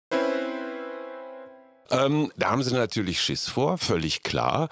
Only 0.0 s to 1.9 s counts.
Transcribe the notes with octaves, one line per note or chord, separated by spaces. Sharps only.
C4 C#4 E4 B4 C5